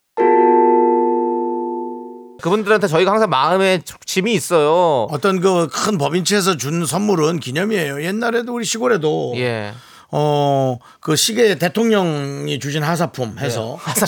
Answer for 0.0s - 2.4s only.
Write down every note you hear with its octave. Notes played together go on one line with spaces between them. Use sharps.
B3 F4 F#4 G#4 A#4 A5